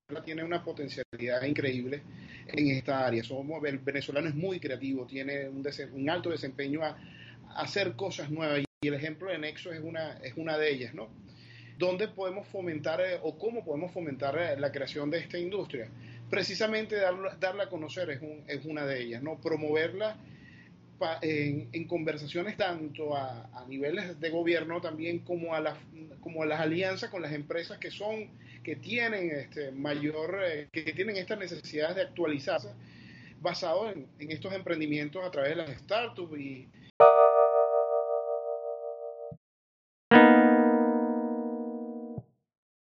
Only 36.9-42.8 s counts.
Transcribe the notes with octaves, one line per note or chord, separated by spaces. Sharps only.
A#4 D5 E5 F#5 D6 D#6
A#3 B3 D#4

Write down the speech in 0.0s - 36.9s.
tiene una potencialidad increíble en esta área. Somos, el venezolano es muy creativo, tiene un, un alto desempeño a, a, hacer cosas nuevas y el ejemplo de Nexo es una, es una de ellas, ¿no? ¿Dónde podemos fomentar eh, o cómo podemos fomentar eh, la creación de esta industria? Precisamente darla, darla a conocer es, un, es una de ellas, ¿no? Promoverla en, conversaciones tanto a, niveles de gobierno también como a, las, como a las alianzas con las empresas que son, que tienen este mayor, eh, que tienen estas necesidades de actualizarse basado en, estos emprendimientos a través de las startups y,